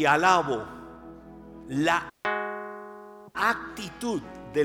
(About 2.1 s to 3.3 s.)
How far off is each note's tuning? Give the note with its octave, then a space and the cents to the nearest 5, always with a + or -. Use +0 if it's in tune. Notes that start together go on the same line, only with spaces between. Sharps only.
G#3 +0 F#4 +0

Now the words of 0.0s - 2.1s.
alabo la